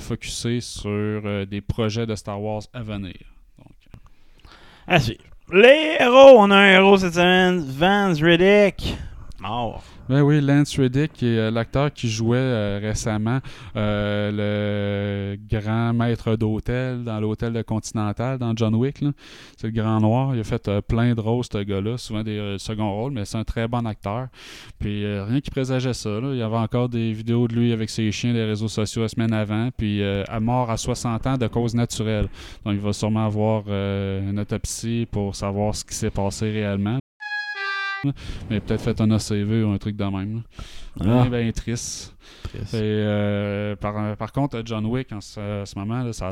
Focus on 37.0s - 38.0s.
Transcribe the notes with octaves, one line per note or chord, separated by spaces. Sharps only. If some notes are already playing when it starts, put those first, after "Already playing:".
G#5
G4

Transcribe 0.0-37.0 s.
focuser sur euh, des projets de Star Wars à venir. À suivre. Les héros, on a un héros cette semaine, Vance Riddick. Mort. Ben oui, Lance Reddick, est euh, l'acteur qui jouait euh, récemment euh, le grand maître d'hôtel dans l'hôtel de Continental, dans John Wick. C'est le grand noir. Il a fait plein de rôles, ce gars-là. Souvent des seconds rôles, mais c'est un très bon acteur. Puis rien qui présageait ça. là. Il y avait encore des vidéos de lui avec ses chiens des réseaux sociaux la semaine avant. Puis à mort à 60 ans de cause naturelle. Donc il va sûrement avoir une autopsie pour savoir ce qui s'est passé réellement.